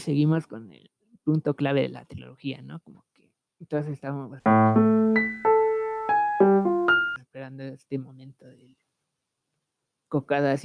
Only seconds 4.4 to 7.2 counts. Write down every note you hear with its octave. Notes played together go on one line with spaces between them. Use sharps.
A2
A3
B6
A4
G#5
G3
F4
F6